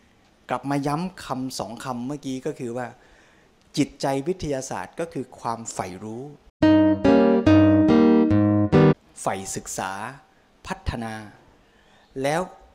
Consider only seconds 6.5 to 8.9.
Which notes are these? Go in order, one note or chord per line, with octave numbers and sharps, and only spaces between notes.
G2 D#4
G3 A#3 C#4
G2 D#4
G3 A#3
G#2
D#3 G3 B3